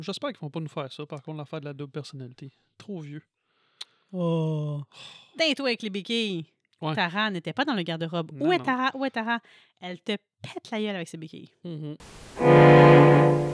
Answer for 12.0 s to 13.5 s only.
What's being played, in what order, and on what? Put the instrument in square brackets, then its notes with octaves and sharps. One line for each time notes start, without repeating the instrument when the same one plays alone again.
[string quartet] D3 F3 G#3 B3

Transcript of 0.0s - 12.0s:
J'espère qu'ils vont pas nous faire ça, par contre, l'affaire de la double personnalité. Trop vieux. Oh. toi avec les béquilles. Ouais. Tara n'était pas dans le garde-robe. Où est. Tara? Où est Tara? Elle te pète la gueule avec ses béquilles.